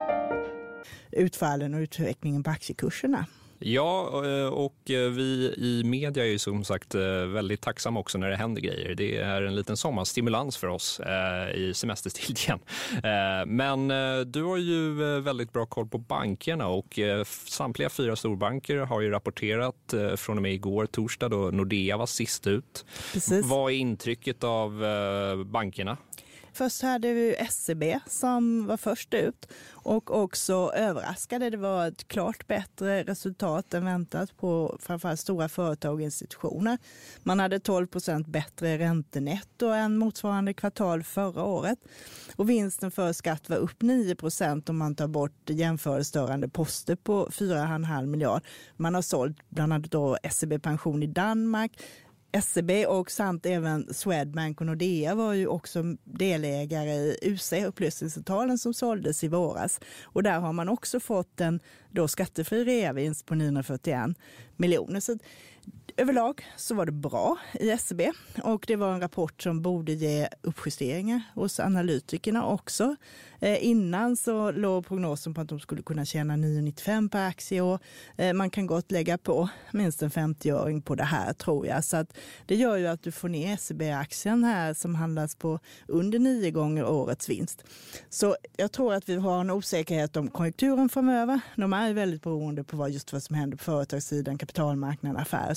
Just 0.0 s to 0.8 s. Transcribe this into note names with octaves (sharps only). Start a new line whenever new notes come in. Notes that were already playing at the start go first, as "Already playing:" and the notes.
Already playing: D#5 G5 A5
D5 F5
A#4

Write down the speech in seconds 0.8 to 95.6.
utfallen och utvecklingen på aktiekurserna. Ja, eh, och eh, vi i media är ju som sagt eh, väldigt tacksamma också när det händer grejer. Det är en liten sommarstimulans för oss i semesterstiltjen. Men du har ju väldigt bra koll på bankerna och samtliga fyra storbanker har ju rapporterat från och med igår, torsdag, då Nordea var sist ut. Precis. Vad är intrycket av bankerna? Först hade vi SEB som var först ut och också överraskade. Det var ett klart bättre resultat än väntat på framförallt stora företag och institutioner. Man hade 12 procent bättre räntenetto än motsvarande kvartal förra året. Och vinsten för skatt var upp 9 procent om man tar bort jämförelsestörande poster på 4,5 miljard. Man har sålt bland annat då SEB Pension i Danmark, SEB och samt även Swedbank och Nordea var ju också delägare i UC, upplysningscentralen som såldes i våras. Och där har man också fått en då skattefri reavinst på 941 miljoner. Så överlag så var det bra i SCB och det var en rapport som borde ge uppjusteringar hos analytikerna också. Eh, innan så låg prognosen på att de skulle kunna tjäna 9,95 per aktie och eh, man kan gott lägga på minst en 50-öring på det här tror jag. Så att det gör ju att du får ner SCB-aktien här som handlas på under nio gånger årets vinst. Så jag tror att vi har en osäkerhet om konjunkturen framöver. De är väldigt beroende på vad, just vad som händer på företagssidan, kapitalmarknaden, affärer och